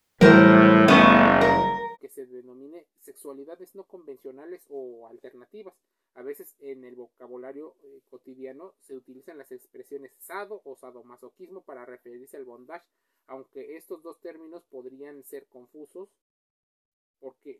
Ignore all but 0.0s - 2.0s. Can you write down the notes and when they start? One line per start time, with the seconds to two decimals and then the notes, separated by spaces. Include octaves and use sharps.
0.21 A2 E3 F#3 G3 A#4 C5
0.88 F#1 A3 B3 C#4
1.41 A#4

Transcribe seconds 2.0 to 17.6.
que se denomine sexualidades no convencionales o alternativas. A veces en el vocabulario eh, cotidiano se utilizan las expresiones sado o sadomasoquismo para referirse al bondage, aunque estos dos términos podrían ser confusos porque